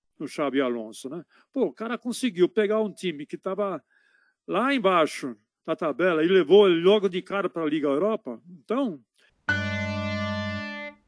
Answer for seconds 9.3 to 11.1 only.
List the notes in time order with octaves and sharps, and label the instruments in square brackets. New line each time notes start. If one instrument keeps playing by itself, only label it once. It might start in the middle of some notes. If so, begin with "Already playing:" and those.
[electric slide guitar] G2 [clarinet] G#3 [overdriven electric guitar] D4 [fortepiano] F#6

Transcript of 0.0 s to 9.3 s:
no Xabi Alonso, né? Pô, o cara conseguiu pegar um time que estava lá embaixo da tabela e levou ele logo de cara para a Liga Europa. Então,